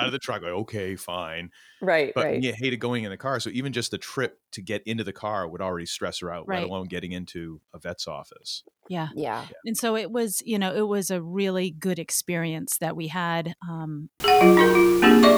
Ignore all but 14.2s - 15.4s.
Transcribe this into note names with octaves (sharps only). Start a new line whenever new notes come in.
G#4 F#5
F#3 F4
D#4 F#4 A#4
F4
A#3 C4 D4 G4 G#4
D5 E5 C#6 D6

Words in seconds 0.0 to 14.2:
of the truck. Like, okay, fine. Right. But right. he hated going in the car. So even just the trip to get into the car would already stress her out, right. let alone getting into a vet's office. Yeah. yeah. And so it was, you know, it was a really good experience that we had. Um,